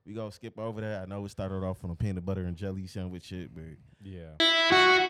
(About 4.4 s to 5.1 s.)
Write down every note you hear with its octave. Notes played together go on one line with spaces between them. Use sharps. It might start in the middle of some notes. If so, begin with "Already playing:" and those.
Already playing: E4
F#4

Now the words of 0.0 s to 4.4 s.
We gonna skip over that. I know it started off on a peanut butter and jelly sandwich shit, but yeah.